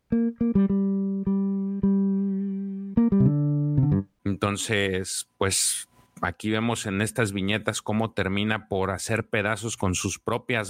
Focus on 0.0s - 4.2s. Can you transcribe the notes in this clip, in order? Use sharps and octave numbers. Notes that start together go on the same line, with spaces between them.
A#3
A#3
G3
G3
G3
G3
A#3
G3
C3
D3
C3
D3
G2